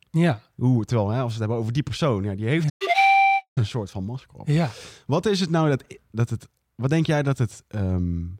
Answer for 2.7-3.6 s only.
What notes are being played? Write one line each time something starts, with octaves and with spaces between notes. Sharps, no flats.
G4
F5
G5